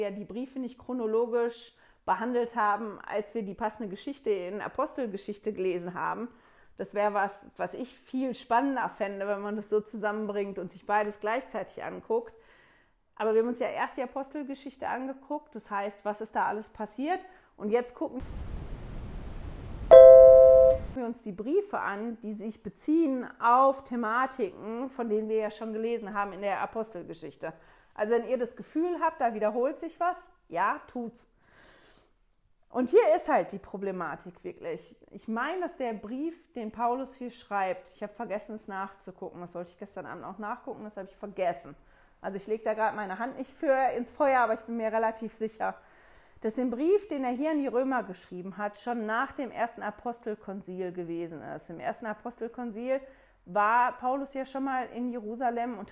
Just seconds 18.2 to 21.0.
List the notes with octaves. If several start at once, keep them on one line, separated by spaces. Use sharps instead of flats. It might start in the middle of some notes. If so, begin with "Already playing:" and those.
C5 E5